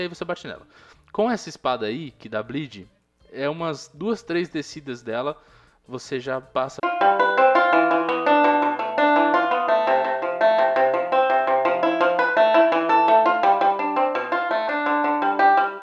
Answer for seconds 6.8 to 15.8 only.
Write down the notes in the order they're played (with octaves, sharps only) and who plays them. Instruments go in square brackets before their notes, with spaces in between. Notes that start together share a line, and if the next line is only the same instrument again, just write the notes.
[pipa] F4
G3
B4
C4
F4
E3
E3
B3
D4
B2
B2
A3
D4
E3
F4
B3
A3
C3
C3
F3
A3
C3
C3
F3
C4
C3
C3
F3
E4
F3
B4
A3
E4
E3
A4
A3
F4
G3
G3
D4
C4
B2
F4
A3
D4
D3
D3
G3
G4
G3